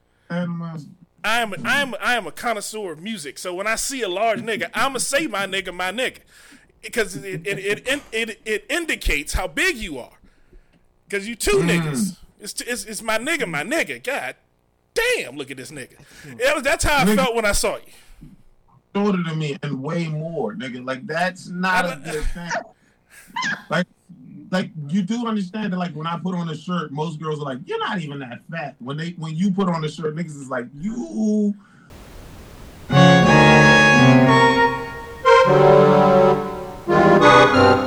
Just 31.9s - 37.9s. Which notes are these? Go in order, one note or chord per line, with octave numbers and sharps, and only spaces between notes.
C#3 F3 C#5 F#5
D2 D#3 C#5 G#5
C3 B3
A#4 C#6
A#4 C5 C6
D3 F#3 G3
E2 D#3 G3 G#3 F4
C3 D4 G#4 B4 C#6 D#6
G2 B2 C4 F6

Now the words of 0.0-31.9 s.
Animosity. Um, I am I am I am a connoisseur of music, so when I see a large nigga, I'ma say my nigga, my nigga, because it it it, it, it, it indicates how big you are. Because you two mm. niggas, it's, it's it's my nigga, my nigga. God damn, look at this nigga. Was, that's how I Nigga. felt when I saw you. shorter than me and way more, nigga. Like that's not a good thing. Like, like you do understand that. Like when I put on a shirt, most girls are like, "You're not even that fat." When they when you put on a shirt, niggas is like, "You